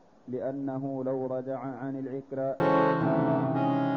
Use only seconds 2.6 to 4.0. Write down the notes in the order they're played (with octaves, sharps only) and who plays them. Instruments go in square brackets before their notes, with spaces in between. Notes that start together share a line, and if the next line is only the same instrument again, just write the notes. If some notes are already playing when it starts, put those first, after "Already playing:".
Already playing: [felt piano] C#3 E3 [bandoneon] G#3 C#4 F#4 A4 C5
[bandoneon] G#2 E3 A3 [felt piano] C3 D#3
[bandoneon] G#3 C#4 G#4 D#5